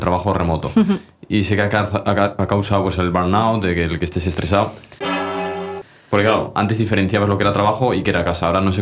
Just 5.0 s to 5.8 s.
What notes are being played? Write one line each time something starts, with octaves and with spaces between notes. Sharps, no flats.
F2 C#4 G4